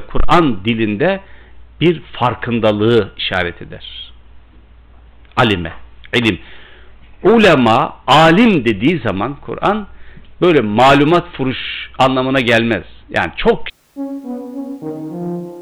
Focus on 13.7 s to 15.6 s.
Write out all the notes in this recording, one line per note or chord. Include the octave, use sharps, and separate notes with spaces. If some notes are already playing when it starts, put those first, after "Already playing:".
C#4
B3
C#4
D#3
F3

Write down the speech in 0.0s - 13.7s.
Kur'an dilinde bir farkındalığı işaret eder. Alime, ilim. Ulema, alim dediği zaman Kur'an böyle malumat furuş anlamına gelmez. Yani çok